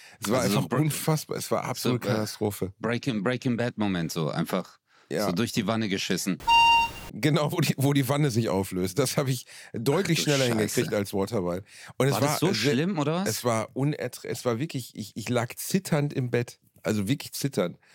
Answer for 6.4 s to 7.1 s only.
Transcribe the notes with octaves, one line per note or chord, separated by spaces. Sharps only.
A#5